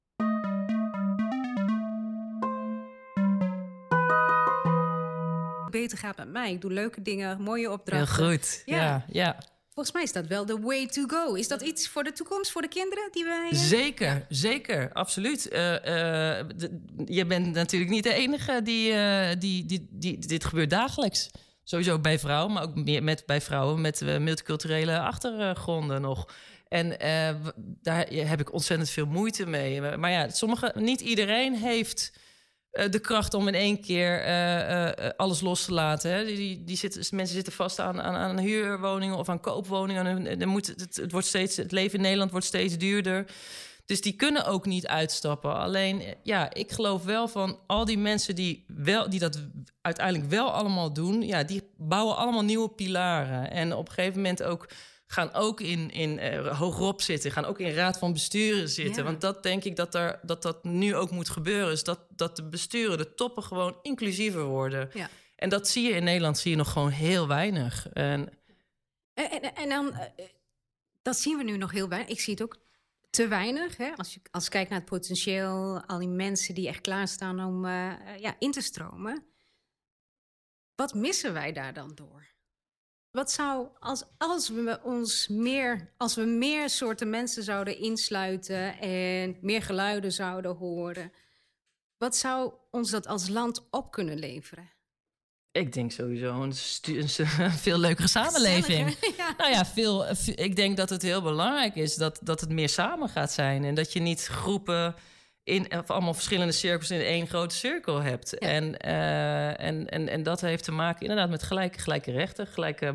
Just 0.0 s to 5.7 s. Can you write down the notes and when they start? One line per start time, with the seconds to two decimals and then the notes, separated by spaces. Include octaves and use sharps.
0.20 A3 D#5
0.44 G3
0.69 A3
0.94 G3
1.19 A3
1.32 C4
1.44 B3
1.57 G3
1.69 A3
2.42 C5
3.17 G3
3.41 F#3
3.91 E3 B4
4.10 D#5
4.29 D#5
4.47 C5
4.65 E3 B4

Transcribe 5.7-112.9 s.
beter gaat met mij. Ik doe leuke dingen, mooie opdrachten. Heel goed. Ja, ja. Volgens mij is dat wel de way to go. Is dat iets voor de toekomst, voor de kinderen die wij... Uh... Zeker, zeker, absoluut. Uh, uh, je bent natuurlijk niet de enige die, die, die, die... Dit gebeurt dagelijks. Sowieso bij vrouwen, maar ook met, bij vrouwen met multiculturele achtergronden nog. En daar heb ik ontzettend veel moeite mee. Maar ja, sommige, niet iedereen heeft eh, de kracht om in één keer uh, alles los te laten. Hè. Die, die zitten, mensen zitten vast aan, aan, aan huurwoningen of aan koopwoningen. En, moet, het, het, wordt steeds, het leven in Nederland wordt steeds duurder. Dus die kunnen ook niet uitstappen. Alleen, ja, ik geloof wel van al die mensen die, wel, die dat uiteindelijk wel allemaal doen... ja, die bouwen allemaal nieuwe pilaren. En op een gegeven moment ook gaan ook in, in uh, hogerop zitten, gaan ook in raad van besturen zitten. Want dat denk ik dat, er, dat dat nu ook moet gebeuren. Is dat, dat de besturen, de toppen gewoon inclusiever worden. Ja. En dat zie je in Nederland zie je nog gewoon heel weinig. En, en, en, en dan, uh, dat zien we nu nog heel weinig. Ik zie het ook te weinig. Hè? Als je als je kijkt naar het potentieel, al die mensen die echt klaarstaan om uh, ja, in te stromen. Wat missen wij daar dan door? Wat zou, als, als we ons meer, als we meer soorten mensen zouden insluiten en meer geluiden zouden horen, wat zou ons dat als land op kunnen leveren? Ik denk sowieso een, een veel leukere samenleving. Nou ja, veel, ik denk dat het heel belangrijk is dat, dat het meer samen gaat zijn. En dat je niet groepen in of allemaal verschillende cirkels in één grote cirkel hebt. En, uh, en, en, en dat heeft te maken inderdaad met gelijke, gelijke rechten, gelijke